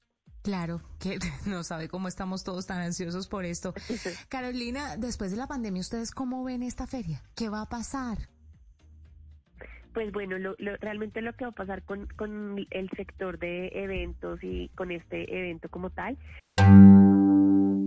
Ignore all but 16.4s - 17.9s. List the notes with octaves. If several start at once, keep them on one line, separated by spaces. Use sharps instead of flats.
G2